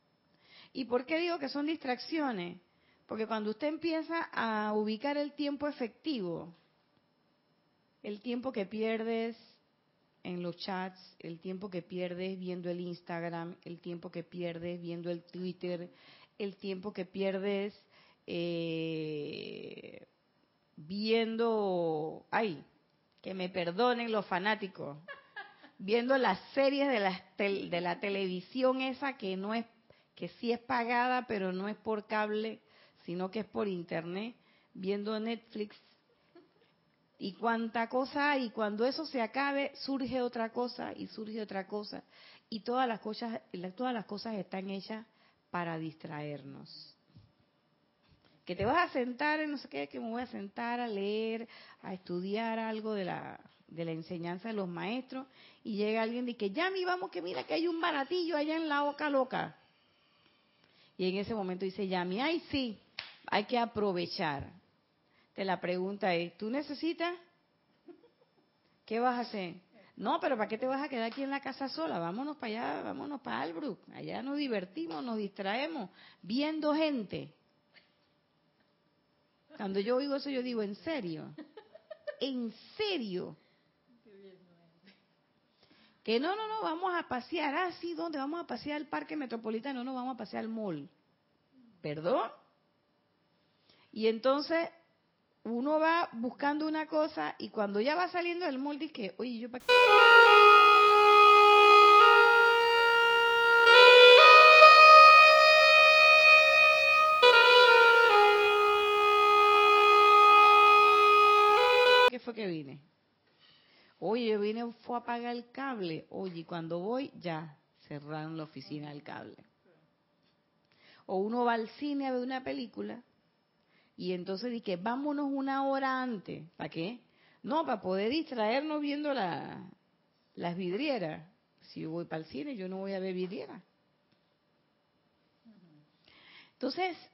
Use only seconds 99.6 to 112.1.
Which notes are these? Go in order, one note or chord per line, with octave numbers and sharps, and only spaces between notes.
B4
G#4
A#4
G#4
A#4
A#4
B4
D#5
D#5
B4
A#4
B4
A#4
G#4
B4
B4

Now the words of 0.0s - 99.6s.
¿Y por qué digo que son distracciones? Porque cuando usted empieza a ubicar el tiempo efectivo, el tiempo que pierdes en los chats, el tiempo que pierdes viendo el Instagram, el tiempo que pierdes viendo el Twitter, el tiempo que pierdes eh, viendo, ay, que me perdonen los fanáticos, viendo las series de la, de la televisión esa que no es, que sí es pagada, pero no es por cable, sino que es por internet, viendo Netflix. Y cuánta cosa hay, y cuando eso se acabe, surge otra cosa y surge otra cosa. Y todas las cosas, todas las cosas están hechas para distraernos. Que te vas a sentar, no sé qué, que me voy a sentar a leer, a estudiar algo de la, de la enseñanza de los maestros, y llega alguien y que ya mi vamos que mira que hay un baratillo allá en la oca loca. Y en ese momento dice Yami, ay sí, hay que aprovechar. Te la pregunta es, ¿tú necesitas? ¿Qué vas a hacer? No, pero ¿para qué te vas a quedar aquí en la casa sola? Vámonos para allá, vámonos para Albrook. Allá nos divertimos, nos distraemos, viendo gente. Cuando yo oigo eso, yo digo, ¿en serio? ¿En serio? Que no, no, no, vamos a pasear. Ah, sí, ¿dónde? Vamos a pasear al parque metropolitano, no, vamos a pasear al mall. ¿Perdón? Y entonces uno va buscando una cosa y cuando ya va saliendo del molde que, oye, ¿yo para